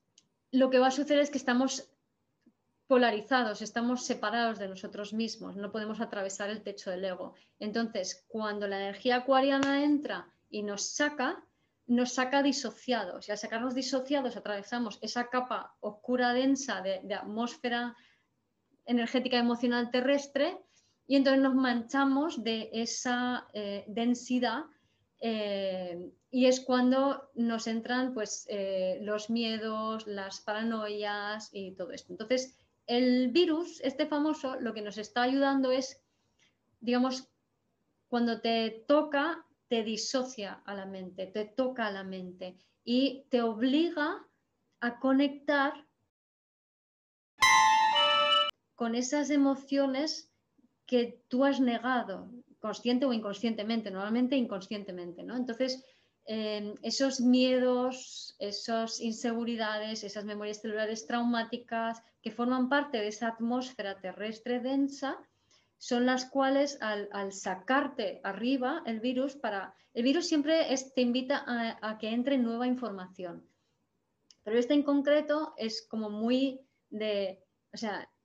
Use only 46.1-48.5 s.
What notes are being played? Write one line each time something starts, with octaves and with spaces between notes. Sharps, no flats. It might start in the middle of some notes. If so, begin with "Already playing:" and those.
A5 A#5 C6 B6
D5 E6 F#7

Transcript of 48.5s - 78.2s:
con esas emociones que tú has negado, consciente o inconscientemente, normalmente inconscientemente, ¿no? Entonces, eh, esos miedos, esas inseguridades, esas memorias celulares traumáticas, que forman parte de esa atmósfera terrestre densa, son las cuales al, sacarte arriba el virus, para el virus siempre te invita a, que entre nueva información. Pero este en concreto es como muy de, o sea,